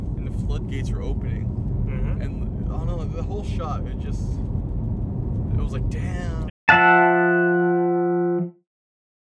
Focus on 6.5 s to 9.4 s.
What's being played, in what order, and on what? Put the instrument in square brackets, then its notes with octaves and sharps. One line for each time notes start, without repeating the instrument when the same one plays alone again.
[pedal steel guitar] F3 E5 F#5 A5